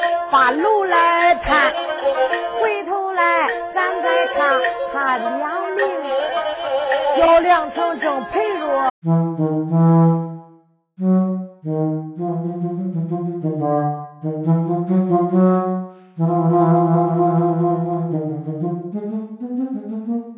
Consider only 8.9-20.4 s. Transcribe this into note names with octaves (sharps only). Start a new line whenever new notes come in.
E3
D#3
E3
F#3
D#3
F3
E3
F3
F3
F#3
E3
F3
F3
D#3
D3
D#3
E3
F3
F#3
F3
F#3
E3
F3
E3
F3
E3
F3
E3
F3
E3
F3
E3
F3
E3
F3
E3
F3
E3
D#3
D3
D#3
F3
G#3
A3
B3
C4
G#3
A3
A#3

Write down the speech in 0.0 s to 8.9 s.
把楼来看，回头来咱再看他两名。小梁成正陪着